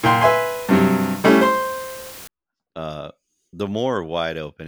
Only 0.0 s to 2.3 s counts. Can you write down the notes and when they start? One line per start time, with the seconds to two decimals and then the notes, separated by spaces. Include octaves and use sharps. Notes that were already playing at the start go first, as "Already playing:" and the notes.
0.03 A#2 G5 C6
0.21 B4 E5 G#5 C6
0.69 G2 C3 F#3
1.24 G3 A3 C#4 E4
1.41 C5 C6